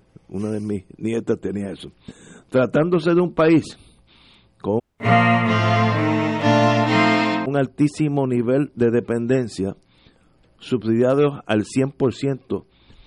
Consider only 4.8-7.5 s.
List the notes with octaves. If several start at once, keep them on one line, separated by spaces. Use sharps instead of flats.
A#2 F3 A#3
A2 F3 A3 C4 F4
D#3 A3 D#4
A#2 A3 D4 F4
F3 A3 C4 D#4